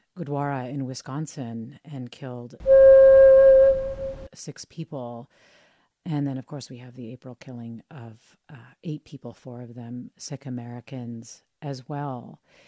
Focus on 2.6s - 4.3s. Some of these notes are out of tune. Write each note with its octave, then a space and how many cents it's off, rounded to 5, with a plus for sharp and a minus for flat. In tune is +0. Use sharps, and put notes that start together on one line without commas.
C5 +40